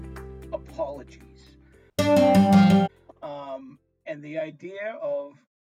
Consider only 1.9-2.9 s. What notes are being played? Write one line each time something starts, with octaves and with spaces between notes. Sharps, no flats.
D4
C4
G3
F3
G3